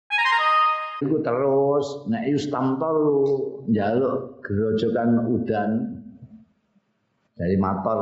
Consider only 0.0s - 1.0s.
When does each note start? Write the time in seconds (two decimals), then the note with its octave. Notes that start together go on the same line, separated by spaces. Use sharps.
0.11 G#5
0.18 A#5
0.25 C6
0.32 A#5
0.39 D#5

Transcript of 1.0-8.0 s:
iku terus, nek yustamtor njaluk gerojokan udan dari motor